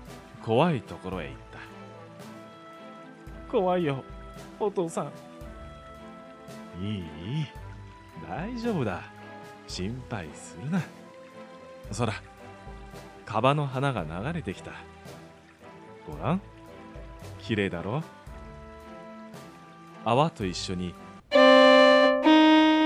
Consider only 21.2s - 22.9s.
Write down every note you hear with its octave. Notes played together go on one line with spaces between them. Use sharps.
C4 D5
D#4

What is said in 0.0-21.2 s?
怖いところへ行った。怖いよお父さん。いい大丈夫だ。心配するな。そらカバの花が流れてきた。ごらん綺麗だろ？泡と一緒に